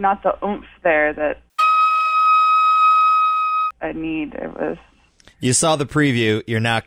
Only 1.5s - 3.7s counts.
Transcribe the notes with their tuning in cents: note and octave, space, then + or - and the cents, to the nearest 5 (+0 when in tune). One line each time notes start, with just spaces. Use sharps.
D#6 +30